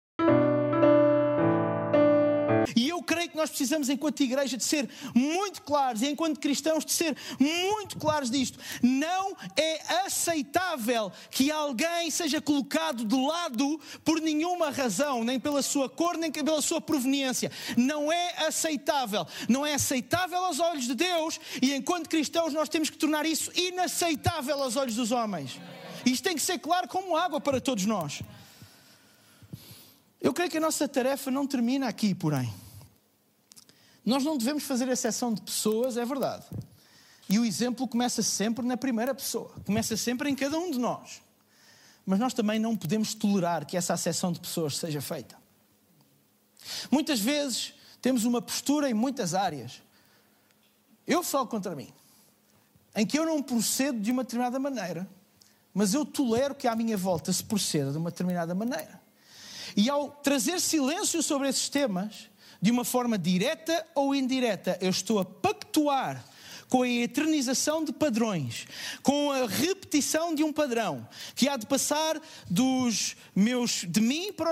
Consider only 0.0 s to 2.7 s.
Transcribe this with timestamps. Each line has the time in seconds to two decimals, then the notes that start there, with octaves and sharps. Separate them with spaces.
0.19 E4
0.28 B2 D4
0.73 E4
0.82 D4
1.38 A2 E3
1.93 D4
2.48 A2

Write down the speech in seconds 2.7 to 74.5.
E eu creio que nós precisamos, enquanto igreja, de ser muito claros, e enquanto cristãos, de ser muito claros disto. Não é aceitável que alguém seja colocado de lado por nenhuma razão, nem pela sua cor, nem pela sua proveniência. Não é aceitável. Não é aceitável aos olhos de Deus, e enquanto cristãos, nós temos que tornar isso inaceitável aos olhos dos homens. Isto tem que ser claro como água para todos nós. Eu creio que a nossa tarefa não termina aqui, porém. Nós não devemos fazer exceção de pessoas, é verdade. E o exemplo começa sempre na primeira pessoa, começa sempre em cada um de nós. Mas nós também não podemos tolerar que essa acessão de pessoas seja feita. Muitas vezes temos uma postura em muitas áreas. Eu falo contra mim, em que eu não procedo de uma determinada maneira, mas eu tolero que à minha volta se proceda de uma determinada maneira. E ao trazer silêncio sobre esses temas, de uma forma direta ou indireta, eu estou a pactuar com a eternização de padrões, com a repetição de um padrão que há de passar dos meus, de mim para